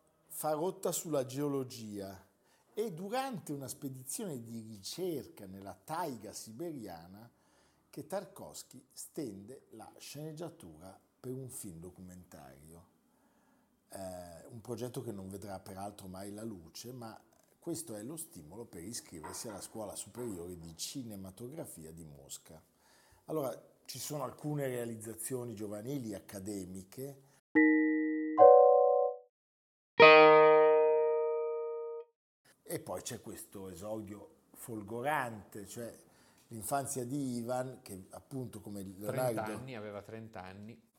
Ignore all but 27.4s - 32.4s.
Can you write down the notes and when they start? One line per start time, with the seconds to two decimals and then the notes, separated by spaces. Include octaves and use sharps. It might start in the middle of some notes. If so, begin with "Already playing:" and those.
27.55 D#4 A#4 A#6 B6
28.38 B4 C#5 D5 F#5 C6
30.00 A#4 D#5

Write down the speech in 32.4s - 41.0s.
e poi c'è questo esordio folgorante, cioè l'infanzia di Ivan, che appunto come 30 Leonardo anni, aveva 30 anni.